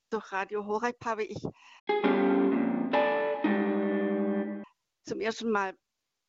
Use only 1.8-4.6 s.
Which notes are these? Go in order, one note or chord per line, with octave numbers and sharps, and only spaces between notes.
G#4
G3 B3 C#4 F4 G4 A4
F2 A#2
A4 D5 G#5 A5 B5
G3 G#3 D#4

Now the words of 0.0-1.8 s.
durch Radio Horeb habe ich